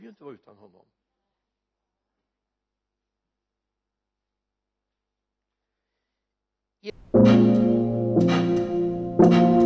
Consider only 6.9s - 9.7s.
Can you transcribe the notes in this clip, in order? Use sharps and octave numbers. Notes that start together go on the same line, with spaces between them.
A#2 G#3 C4
F3 C4 F4
F3 A#3 F4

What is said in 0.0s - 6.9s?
ju inte vara utan honom. I